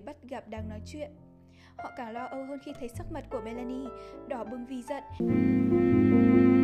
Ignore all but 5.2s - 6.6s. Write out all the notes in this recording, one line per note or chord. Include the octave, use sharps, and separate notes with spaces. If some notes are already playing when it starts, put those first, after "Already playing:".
Already playing: F3 A#3
G#2 C4
A#3
C4 F4
G#2
A#3
F4